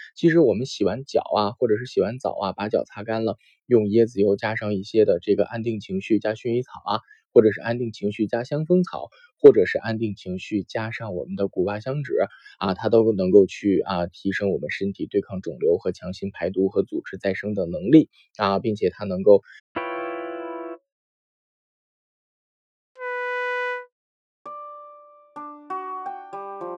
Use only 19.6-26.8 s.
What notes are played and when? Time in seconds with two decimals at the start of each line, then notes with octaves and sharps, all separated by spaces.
19.76 E4 F4 B4 C#5 G5
22.98 B4
24.46 D5
25.36 D4
25.70 F#4
26.06 G5
26.33 G3
26.61 F3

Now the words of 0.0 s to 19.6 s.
其实我们洗完脚啊，或者是洗完澡啊，把脚擦干了，用椰子油加上一些的这个安定情绪加薰衣草啊。或者是安定情绪加香蜂草，或者是安定情绪加上我们的古巴香脂啊，它都能够去啊提升我们身体对抗肿瘤和强心排毒和组织再生的能力啊，并且它能够